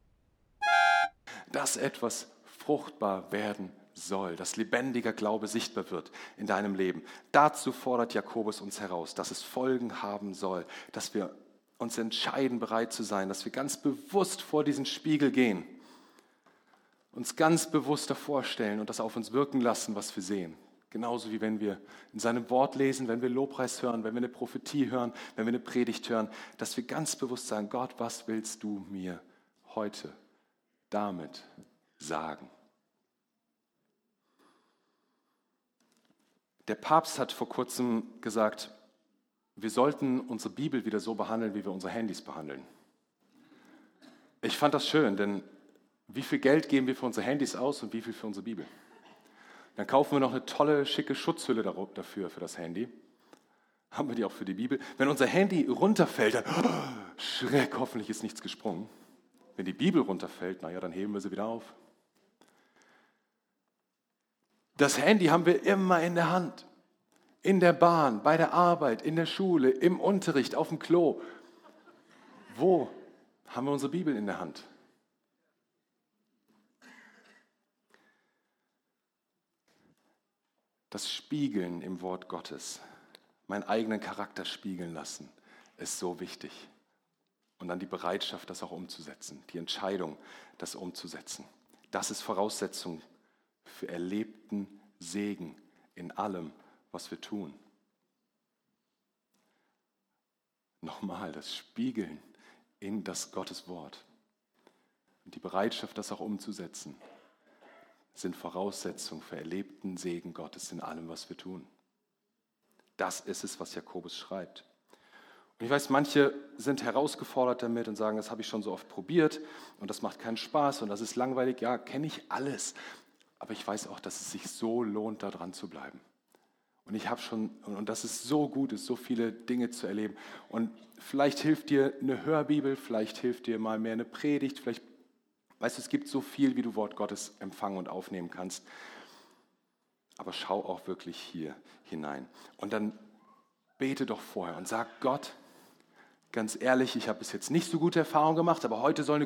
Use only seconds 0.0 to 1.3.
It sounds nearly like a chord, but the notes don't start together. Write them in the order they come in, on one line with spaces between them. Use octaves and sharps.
G#5 F5 G5